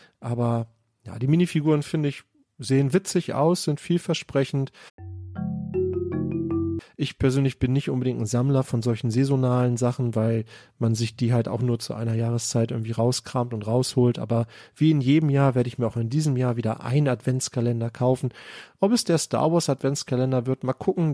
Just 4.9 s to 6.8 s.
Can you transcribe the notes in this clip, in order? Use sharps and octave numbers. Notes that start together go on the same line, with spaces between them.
F#2
C#3 F3 G#3
F#2 F#4
F4
C#3 F3 A3 D#4
E4
F#2 E4